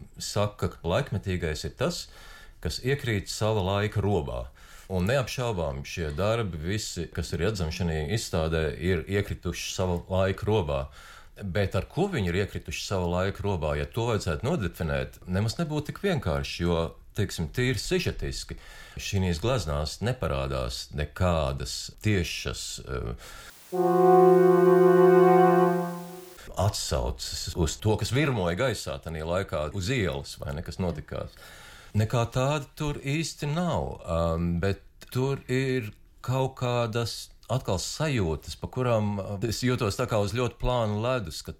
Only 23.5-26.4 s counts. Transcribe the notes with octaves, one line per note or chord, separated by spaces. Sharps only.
F3 F#4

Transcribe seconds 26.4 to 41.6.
atsauces uz to, kas virmoja gaisā tajā laikā, uz ielas vai ne, kas notikās. Nekā tāda tur īsti nav, um, bet tur ir kaut kādas atkal sajūtas, pa kurām es jūtos tā kā uz ļoti plānu ledus, kad